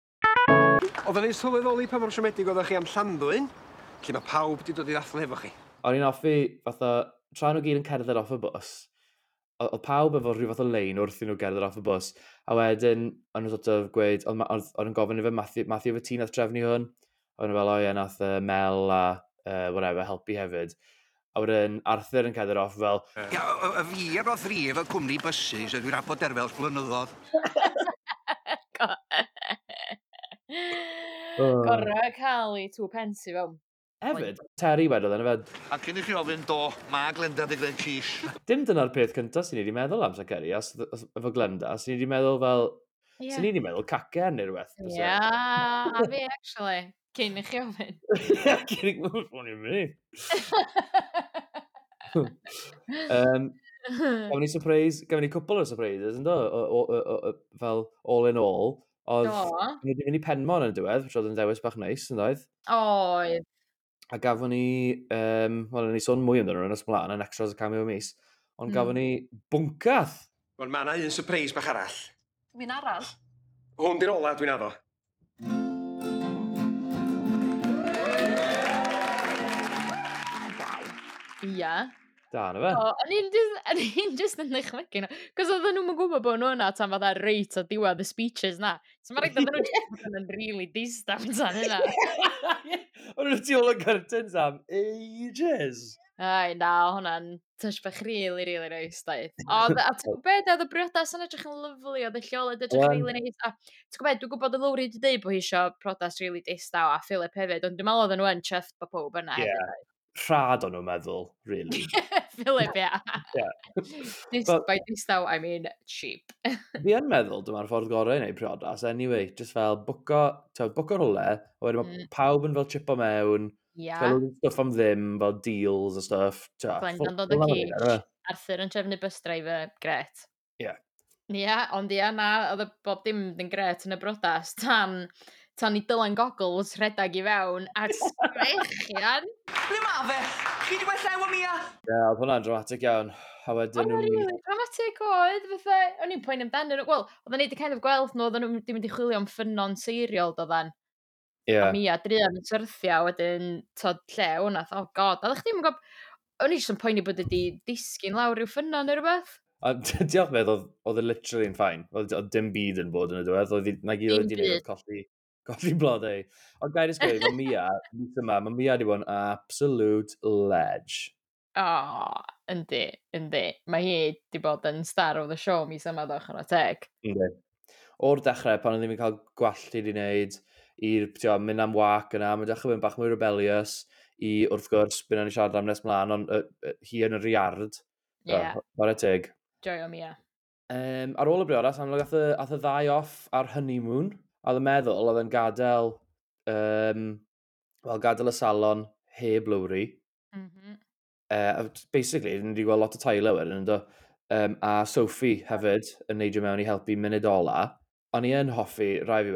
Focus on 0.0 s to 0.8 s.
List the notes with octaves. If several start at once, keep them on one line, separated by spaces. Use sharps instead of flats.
A4
B4
C#3 E3 A3 E4 C#5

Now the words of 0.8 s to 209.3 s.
Oedd yn ei sylweddoli pa mor siomedig oeddech chi am Llandwyn, lle mae pawb wedi dod i ddathlu efo chi. O'n i'n offi, fatha, tra nhw gyd yn cerdded off y bws, oedd pawb efo rhyw fath o lein wrth i nhw gerdded off y bus, a wedyn, o'n nhw'n sort of gweud, oedd yn gofyn i fe, Matthew, Matthew fe ti nath trefnu hwn, o'n nhw fel, o ie, nath uh, Mel a uh, whatever, helpu hefyd. A wedyn Arthur yn cedder off fel... Ia, y fi efo thri efo cwmni bysu, a dwi'n abod derfel blynyddoedd. Gorau cael ei tŵ pence fewn. Hefyd, Terry wedodd yn yfed. A cyn i chi ofyn, do, mae Glenda di gwneud cis. Dim dyna'r peth cyntaf sy'n ni wedi meddwl am Zachary, as efo Glenda, sy'n ni wedi meddwl fel... Yeah. Sy'n ni wedi meddwl cacen neu rhywbeth. Ie, yeah, a fi actually, cyn i chi ofyn. Ie, cyn i chi ofyn. um, gafon ni surprise, gafon ni cwpl o surprises, ynddo, fel all in all. Oedd, ni wedi mynd i Penmon yn diwedd, which oedd yn dewis bach neis, yn oedd? Oedd. A gafon ni, um, wel, ni sôn mwy amdano yn ysmlaen yn extras y cameo mis, ond mm. gafon ni bwncath. Wel, mae yna un surprise bach arall. Mi'n arall? Hwn di'r ola dwi'n addo. Wow. Ia. Da, na fe? O, o'n i'n just, o'n i'n just yn ddechmygu na. Cos oedden nhw'n gwybod bod nhw yna tan fatha reit o diwedd y speeches na. So mae'n rhaid oedden nhw'n yn really distant tan yna. O'n nhw'n tu ôl y curtains am ages. Ai, na, hwnna'n tush bach really, really nice, daeth. O, a ti'n gwybod, oedd y briodas yn edrych yn lyflu, oedd y lleol yn edrych yn really nice. A ti'n gwybod, dwi'n gwybod y Lowry wedi dweud bod hi eisiau prodas really distaw a Philip hefyd, ond dwi'n meddwl oedd yn wyn chyfft bod pob yna. Yeah rhad o'n nhw'n meddwl, really. Philip, ia. This, But, by this though, I mean cheap. fi yn meddwl dyma'r ffordd gorau i wneud priodas. Anyway, just fel bwco, tyw, bwco rolau, e, a wedyn mae mm. pawb yn fel chip o mewn, yeah. fel stuff am ddim, fel deals a stuff. Glenda'n dod o cig, Arthur yn trefnu bus driver, gret. Ie. Yeah. Ie, yeah, ond ia, na, oedd bob dim yn gret yn y brodas, tan tan i Dylan Goggles rhedeg i fewn a sgrechian. Ble ma fe? Chi di gwella ewa mia? Ie, yeah, oedd hwnna'n dramatic iawn. A wedyn nhw'n... Really dramatic oedd, fatha, o'n i'n poen amdano. nhw. Wel, oedd ni wedi kind of gweld nhw, oedden nhw wedi mynd i chwilio am ffynon seiriol doedden. Ie. Yeah. A mia, drian yn syrthio, wedyn, tod lle, hwnna, oh god. A ddech chi'n gwybod, o'n i jyst yn poeni bod wedi disgyn lawr i'w ffynon neu rhywbeth. A diolch beth, oedd, oedd e literally yn ffain. Oedd, oedd dim byd yn bod yn y diwedd. Oedd na gyd oedd wedi colli Golli blodau. Ond gair ysgwyd, mae Mia, mis yma, mae Mia wedi bod yn absolute ledge. O, oh, yndi, yndi. Mae hi wedi bod yn star of the show mis yma ddech yn o teg. Yndi. O'r dechrau, pan oedd ddim yn cael gwallt i wedi wneud, i'r mynd am wac yna, mae'n dechrau mynd bach mwy rebellious, i wrth gwrs, byn ni siarad am nes mlaen, ond uh, uh, hi yn y riard. Ie. Yeah. O'r teg. Joio Mia. Um, ar ôl y briodas, amlwg ath y, y ddau off ar honeymoon. A oedd yn meddwl oedd yn gadael, um, wel, gadael y salon heb lowri. Mm -hmm. uh, basically, ni wedi gweld lot o Tyler wedyn, ynddo. Um, a Sophie hefyd yn neidio mewn i helpu munud ola. O'n i yn hoffi, rai fi